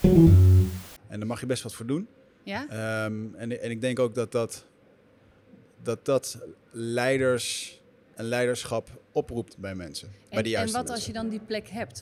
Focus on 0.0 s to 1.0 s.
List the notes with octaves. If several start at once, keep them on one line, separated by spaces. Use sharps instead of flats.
F#3
E3
F#2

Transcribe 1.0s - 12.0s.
En daar mag je best wat voor doen. Ja? Ehm, en, en ik denk ook dat dat, dat, dat leiders en leiderschap oproept bij mensen. bij En, de en juiste wat als je dan die plek hebt?